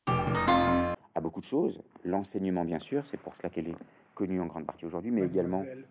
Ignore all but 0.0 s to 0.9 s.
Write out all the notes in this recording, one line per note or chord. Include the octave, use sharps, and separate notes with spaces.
F1 G4
F1
D#4
F2 F4
F2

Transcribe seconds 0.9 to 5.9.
à beaucoup de choses. L'enseignement, bien sûr, c'est pour cela qu'elle est connue en grande partie aujourd'hui, mais également